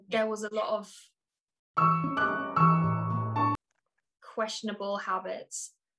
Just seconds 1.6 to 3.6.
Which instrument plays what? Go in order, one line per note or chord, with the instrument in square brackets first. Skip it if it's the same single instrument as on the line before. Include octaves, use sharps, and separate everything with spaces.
[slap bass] E3 [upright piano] C#6 E6
[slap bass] C#4
[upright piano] D6 F#6
[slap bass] C#4
[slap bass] E3 [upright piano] C#6 E6
[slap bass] A2
A2
[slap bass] D4 [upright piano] A5 C#6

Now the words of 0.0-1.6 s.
there was a lot of